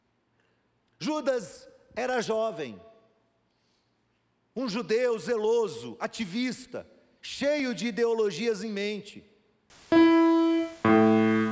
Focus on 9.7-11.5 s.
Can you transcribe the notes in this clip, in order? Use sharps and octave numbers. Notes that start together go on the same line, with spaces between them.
E4
A2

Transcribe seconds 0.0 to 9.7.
Judas era jovem, um judeu zeloso, ativista, cheio de ideologias em mente.